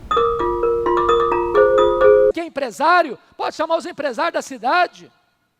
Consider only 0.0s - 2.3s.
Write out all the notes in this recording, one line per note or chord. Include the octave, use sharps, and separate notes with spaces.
D#6
A#4 D6
F4 D6
A#4
F4 C6
D6
A#4 D#6
D6
F4 A#5
G#4 C5 D6
F4 D#6
G#4 C5 D6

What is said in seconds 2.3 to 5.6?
que é empresário, pode chamar os empresários da cidade